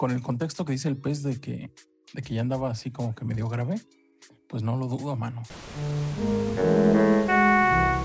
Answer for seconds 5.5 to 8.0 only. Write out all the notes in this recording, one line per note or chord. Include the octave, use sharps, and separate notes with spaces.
D3
G#1 G#3 A#3
F#2 E3 G#3 A3
A2
G#3 F#4
C2 C3 E3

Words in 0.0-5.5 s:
con el contexto que dice el pez de que, de que ya andaba así como que medio grave, pues no lo dudo, mano.